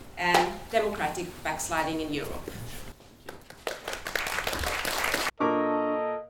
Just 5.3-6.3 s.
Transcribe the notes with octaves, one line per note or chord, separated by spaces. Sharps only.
A#2 D4 A4 A#4 D#5 A5 C#6 D6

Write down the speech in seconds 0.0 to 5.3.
and democratic backsliding in Europe.